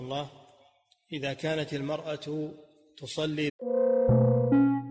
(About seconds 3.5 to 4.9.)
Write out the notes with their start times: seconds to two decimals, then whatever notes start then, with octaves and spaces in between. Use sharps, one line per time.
3.63 A#3 B4 C5
4.09 B2 A3
4.52 C#4